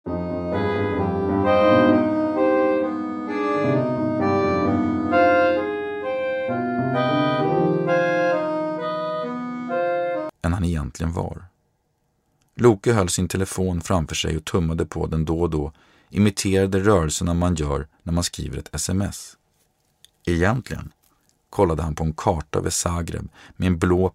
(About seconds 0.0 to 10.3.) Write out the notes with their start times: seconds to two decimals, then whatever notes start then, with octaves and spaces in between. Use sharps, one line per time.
0.06 F2 D#4
0.30 F2
0.52 G2 G#4 B4
0.75 G2
0.92 F2
0.98 G2 G4
1.29 G2
1.44 C5 D#5 G5
1.59 G#2
1.71 B2
1.82 G#2
1.90 D#4
2.35 G4 C5
2.81 B3
3.27 D4 G#4 D5
3.55 D3
3.64 C3
3.72 B2 D#4
3.96 G#2
4.19 G2 G4 D5
4.42 F2
4.59 G#2
4.64 G2 B3
5.10 F4 C5 F5
5.56 G#4
6.02 C5 G5
6.48 B2 F4
6.78 C3
6.93 B4 D#5 G5
7.09 D3
7.39 D#3 G4
7.49 F3
7.59 D#3
7.86 C5 F5 G#5
8.31 D#4
8.78 B4 D#5
9.23 B3
9.68 F4 C5
10.14 D#4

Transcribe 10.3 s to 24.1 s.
än han egentligen var. Loke höll sin telefon framför sig och tummade på den då och då imiterade rörelserna man gör när man skriver ett sms. Egentligen kollade han på en karta över Zagreb med en blå